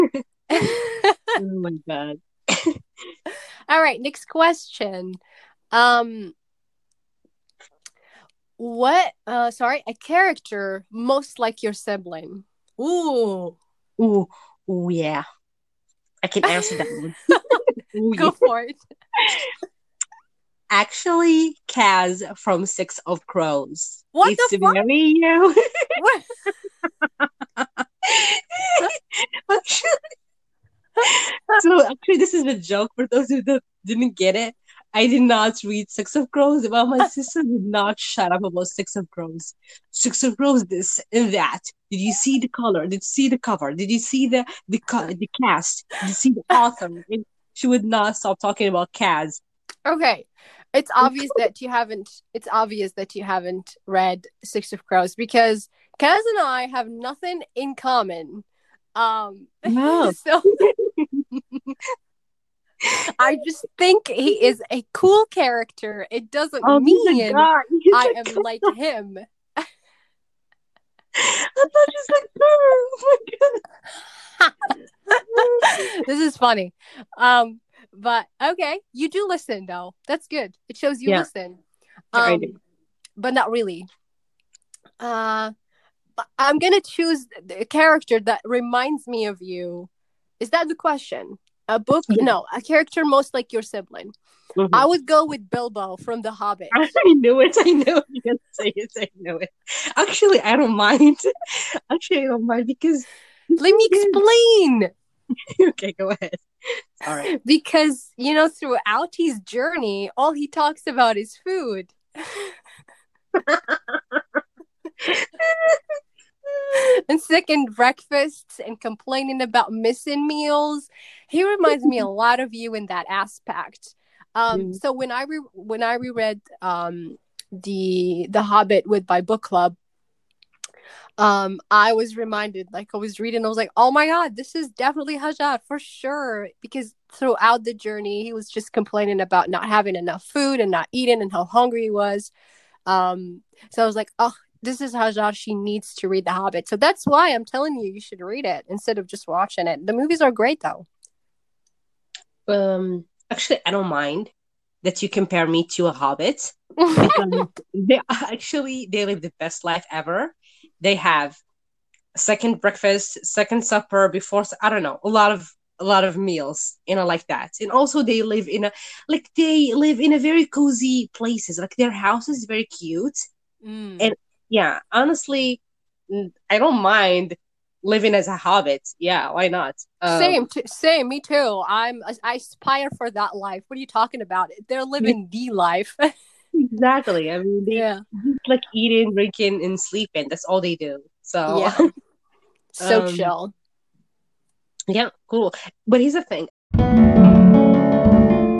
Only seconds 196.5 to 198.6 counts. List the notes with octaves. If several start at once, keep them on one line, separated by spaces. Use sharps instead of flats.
B2
C#3 B3
A3
D2
G#3
F#3 A3
F3
D2 F#3
C#4
D2
A3
G#3
D2
A3
F4